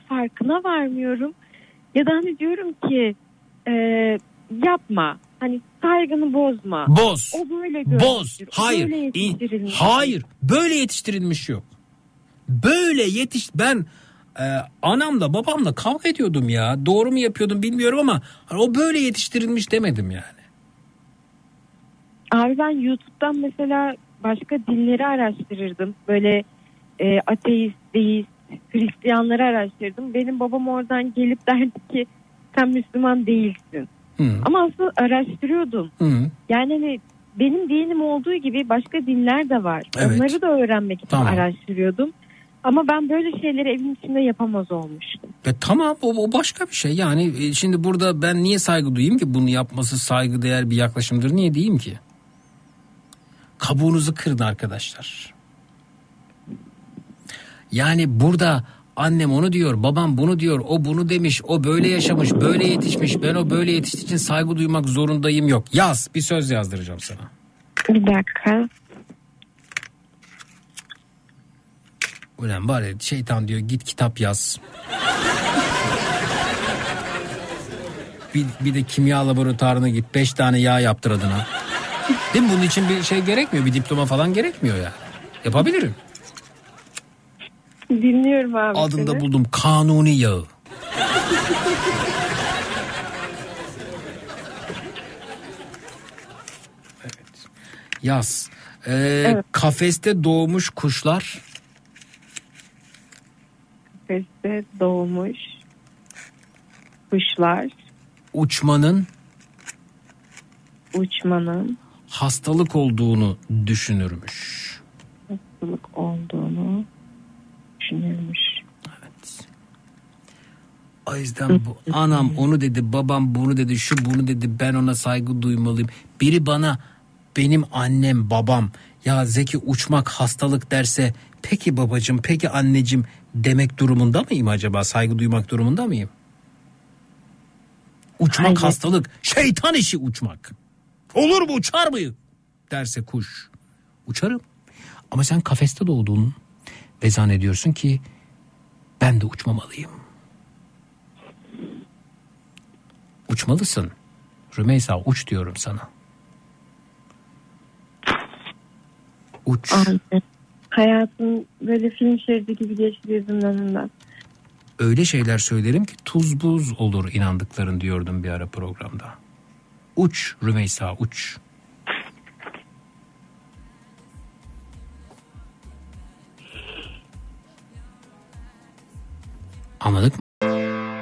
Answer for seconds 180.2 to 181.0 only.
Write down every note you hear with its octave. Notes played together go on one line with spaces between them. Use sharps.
A2 A3 C5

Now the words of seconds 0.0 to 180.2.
farkına varmıyorum ya da hani diyorum ki e, yapma hani saygını bozma. Boz. O böyle Boz. görmüştür, o Hayır. böyle hayır. Böyle yetiştirilmiş yok. Böyle yetiş ben e, anamla babamla kavga ediyordum ya. Doğru mu yapıyordum bilmiyorum ama hani o böyle yetiştirilmiş demedim yani. Abi ben YouTube'dan mesela başka dinleri araştırırdım. Böyle e, ateist, deist, Hristiyanları araştırdım. Benim babam oradan gelip derdi ki sen Müslüman değilsin. Hı. Ama aslında araştırıyordum. Hı. Yani hani benim dinim olduğu gibi başka dinler de var. Evet. Onları da öğrenmek için Tamam. araştırıyordum. Ama ben böyle şeyleri evin içinde yapamaz olmuştum. E tamam o, o başka bir şey. Yani e, şimdi burada ben niye saygı duyayım ki? Bunu yapması saygı değer bir yaklaşımdır. Niye diyeyim ki? Kabuğunuzu kırın arkadaşlar. Yani burada annem onu diyor, babam bunu diyor, o bunu demiş, o böyle yaşamış, böyle yetişmiş, ben o böyle yetiştiği için saygı duymak zorundayım yok. Yaz, bir söz yazdıracağım sana. Bir dakika. Ulan ya şeytan diyor git kitap yaz. bir, bir de kimya laboratuvarına git beş tane yağ yaptır adına. Değil mi? Bunun için bir şey gerekmiyor. Bir diploma falan gerekmiyor yani. Yapabilirim. Dinliyorum abi Adında seni. buldum kanuni yağı. Evet. Yaz. Ee, Kafeste doğmuş kuşlar Kafeste doğmuş kuşlar uçmanın uçmanın hastalık olduğunu düşünürmüş. hastalık olduğunu düşünülmüş. O yüzden bu anam onu dedi, babam bunu dedi, şu bunu dedi, ben ona saygı duymalıyım. Biri bana benim annem, babam ya Zeki uçmak hastalık derse peki babacım, peki anneciğim demek durumunda mıyım acaba? Saygı duymak durumunda mıyım? Uçmak Hayır. hastalık, şeytan işi uçmak. Olur mu uçar mı? Derse kuş. Uçarım. Ama sen kafeste doğdun ve zannediyorsun ki ben de uçmamalıyım. Uçmalısın. Rümeysa uç diyorum sana. Uç. Hayatım böyle film şeridi gibi geçti gözümün önünden. Öyle şeyler söylerim ki tuz buz olur inandıkların diyordum bir ara programda. Uç Rümeysa uç. Anladık